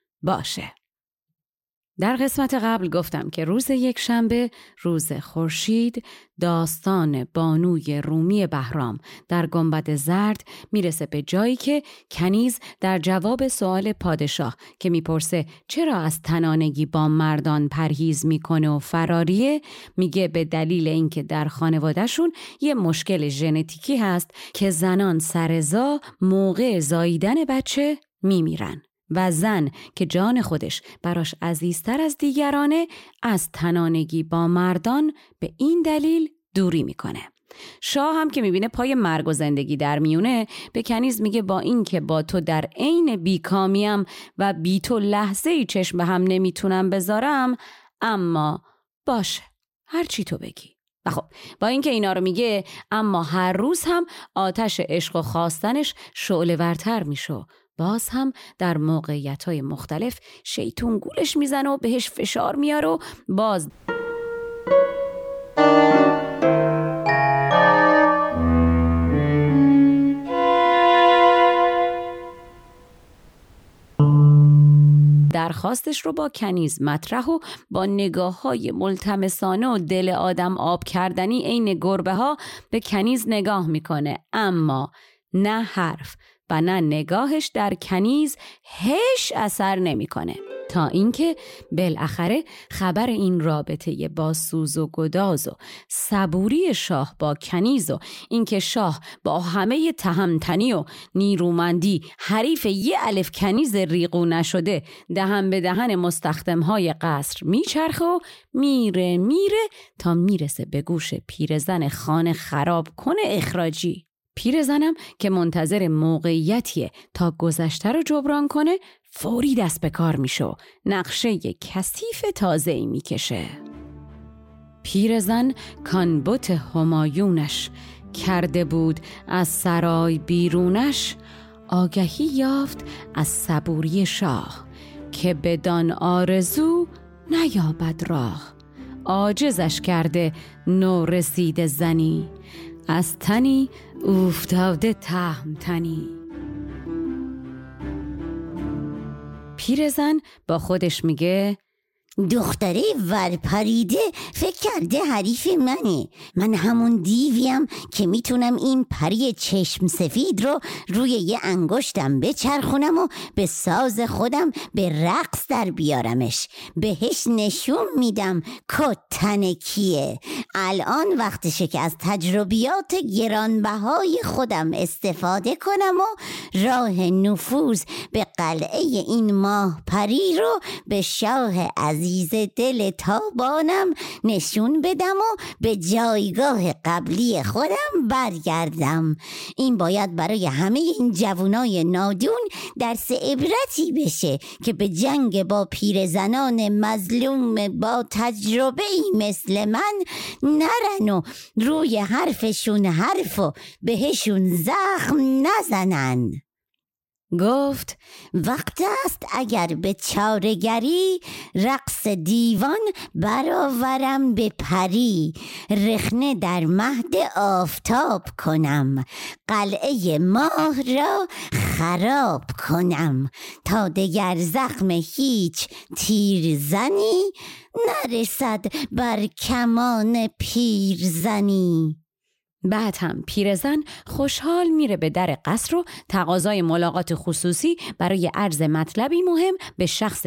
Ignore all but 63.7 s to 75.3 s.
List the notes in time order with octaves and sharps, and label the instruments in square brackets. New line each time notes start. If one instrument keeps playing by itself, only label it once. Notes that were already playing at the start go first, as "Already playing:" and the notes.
[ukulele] A#4
B4 C#5
[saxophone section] D#3 D4
[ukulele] C#4 F#4
[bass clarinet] D#3 [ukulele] E4 C5
[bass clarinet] C#3 [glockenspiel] G#5 A#6
[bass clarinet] F3 [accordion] D#4 D5 [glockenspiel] D6
[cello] E2
D3
C#4
[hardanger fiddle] F4 B4
[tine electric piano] D3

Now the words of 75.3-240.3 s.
درخواستش رو با کنیز مطرح و با نگاه های ملتمسانه و دل آدم آب کردنی عین گربه ها به کنیز نگاه می‌کنه. اما نه حرف و نه نگاهش در کنیز هیچ اثر نمی‌کنه. تا اینکه بالاخره خبر این رابطه با سوز و گداز و صبوری شاه با کنیز و اینکه شاه با همه تهمتنی و نیرومندی حریف یه الف کنیز ریقو نشده دهن به دهن مستخدمهای قصر میچرخه و میره میره تا می‌رسه به گوش پیرزن خانه خراب کنه اخراجی پیرزنم که منتظر موقعیتیه تا گذشته رو جبران کنه فوری دست به کار میشه نقشه کثیف تازه ای می‌کشه پیرزن کانبوت همایونش کرده بود از سرای بیرونش آگهی یافت از صبوری شاه که بدان آرزو نیابد راه. عاجزش کرده نو رسید زنی. از تنی افتاده تنی. پیرزن با خودش میگه دختره ورپریده فکر کرده حریف منه. من همون دیویم که می‌تونم این پری چشم سفید رو روی یه انگشتم بچرخونم و به ساز خودم به رقص در بیارمش. بهش نشون میدم کتن کیه. الان وقتشه که از تجربیات گرانبهای خودم استفاده کنم و راه نفوذ به قلعه این ماه پری رو به شاه عزیز عزیز دل تابانم نشون بدم و به جایگاه قبلی خودم برگردم. این باید برای همه این جوانای نادون درس عبرتی بشه که به جنگ با پیرزنان مظلوم با تجربه مثل من نرن و روی حرفشون حرف و بهشون زخم نزنن. گفت وقت است اگر به چارگری رقص دیوان برآورم به پری. رخنه در مهد آفتاب کنم. قلعه ماه را خراب کنم. تا دگر زخم هیچ تیرزنی نرسد بر کمان پیرزنی بعد هم پیرزن خوشحال میره به در قصر و تقاضای ملاقات خصوصی برای عرض مطلبی مهم به شخص